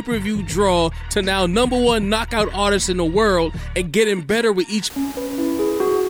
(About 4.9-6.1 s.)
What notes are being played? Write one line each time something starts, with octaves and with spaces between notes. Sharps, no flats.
C#4
B4
E4
G#4
F#4